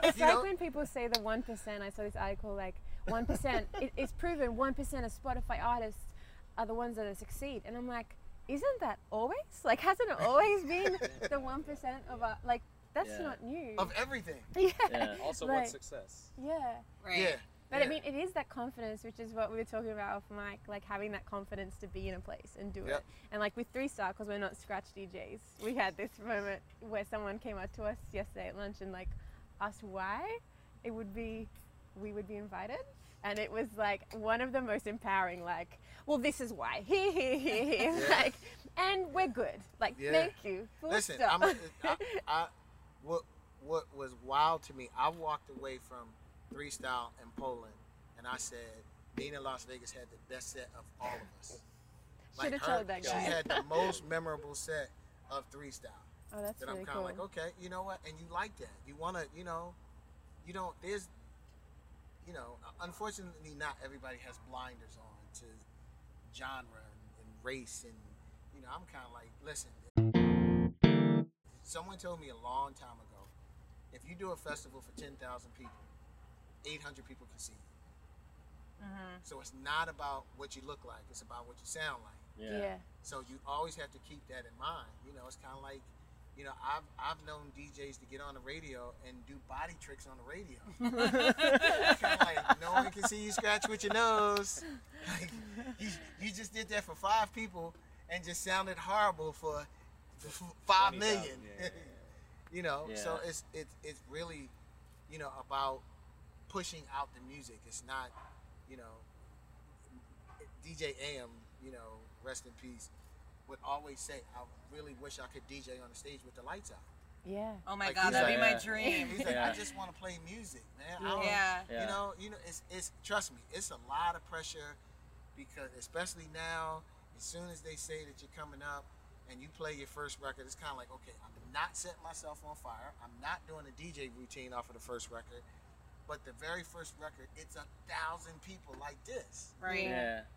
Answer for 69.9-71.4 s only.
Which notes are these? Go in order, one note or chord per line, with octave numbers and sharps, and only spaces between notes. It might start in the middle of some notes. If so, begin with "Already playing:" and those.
A2
D#1 F2 F3 A#3
D3 E3 G3 A#3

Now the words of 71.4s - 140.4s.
Someone told me a long time ago, if you do a festival for ten thousand people, eight hundred people can see you. Mm-hmm. So it's not about what you look like; it's about what you sound like. Yeah. yeah. So you always have to keep that in mind. You know, it's kind of like, you know, I've I've known DJs to get on the radio and do body tricks on the radio. kind of like no one can see you scratch with your nose. Like you, you just did that for five people and just sounded horrible for five million. five 20,000, million. yeah, yeah, yeah. you know, so it's it's it's really, you know, about pushing out the music. It's not, you know, DJ AM, you know, rest in peace, would always say, I really wish I could DJ on the stage with the lights out. Yeah. Oh my Like, god, that'd like- be my Yeah. dream. He's like, Yeah. I just want to play music, man. I don't, Yeah. Yeah. You know, you know, it's it's trust me, it's a lot of pressure because especially now, as soon as they say that you're coming up and you play your first record, it's kind of like, okay, I'm not setting myself on fire. I'm not doing a DJ routine off of the first record. But the very first record, it's a thousand people like this. Right. Yeah.